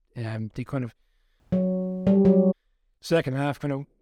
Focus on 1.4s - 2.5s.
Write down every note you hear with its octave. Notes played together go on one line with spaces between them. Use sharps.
F#3
G3
F#3